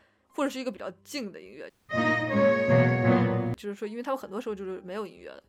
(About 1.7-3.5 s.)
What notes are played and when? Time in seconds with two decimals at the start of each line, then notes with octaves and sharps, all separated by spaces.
1.94 A#2 A#3 D#4 D#5
2.31 A#2 G#3 C#4 C#5
2.67 E2 B2 F#3 A#3
3.03 A#2 F#3 B3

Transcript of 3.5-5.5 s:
就是说，因为他们很多时候就是没有音乐，